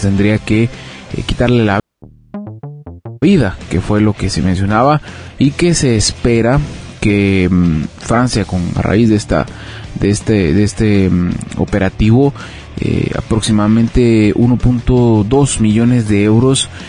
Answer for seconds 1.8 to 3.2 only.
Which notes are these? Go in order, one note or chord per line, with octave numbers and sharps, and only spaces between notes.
D#1
G#3
A2
D3
F2
A#2